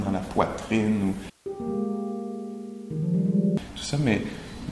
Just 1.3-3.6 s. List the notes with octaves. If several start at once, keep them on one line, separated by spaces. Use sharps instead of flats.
G4
A#3
G#3
D#3
F3
G3
G#3